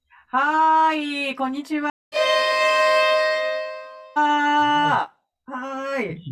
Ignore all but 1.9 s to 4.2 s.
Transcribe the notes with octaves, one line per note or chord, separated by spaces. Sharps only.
C5 D#5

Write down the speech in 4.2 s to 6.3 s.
はーい。